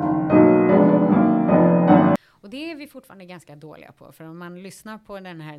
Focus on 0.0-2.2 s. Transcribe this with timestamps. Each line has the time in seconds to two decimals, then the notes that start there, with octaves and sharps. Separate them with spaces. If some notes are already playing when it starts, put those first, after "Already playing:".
Already playing: F#1 F2 D#3 F5
0.30 B1 B2 F#3 A#3 D#5
0.69 F1 F2 D3 G#3 B3 D5
0.89 D5
1.09 F#2 D#3 A#3
1.48 F1 F2 F3 B3 D#5
1.61 D5
1.87 G#1 F#2 D#3 A#3 F#5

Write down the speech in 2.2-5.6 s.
Och det är vi fortfarande ganska dåliga på, för om man lyssnar på den här